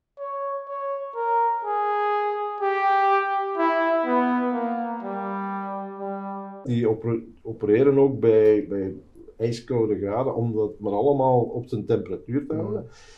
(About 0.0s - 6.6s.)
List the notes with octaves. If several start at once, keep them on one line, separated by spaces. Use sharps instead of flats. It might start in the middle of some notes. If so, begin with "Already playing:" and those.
C#5
C#5
A#4
G#4
G4
E4
B3
A#3
G3
G3